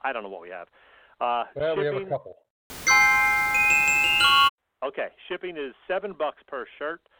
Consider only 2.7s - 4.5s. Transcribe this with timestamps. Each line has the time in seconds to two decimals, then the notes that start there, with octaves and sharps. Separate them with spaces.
2.87 G#5 C6 E6 G6 C7
3.54 D#7
3.70 E7
3.88 E7
4.04 F7
4.20 C#6 F6 F#7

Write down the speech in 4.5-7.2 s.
Okay, shipping is seven bucks per shirt,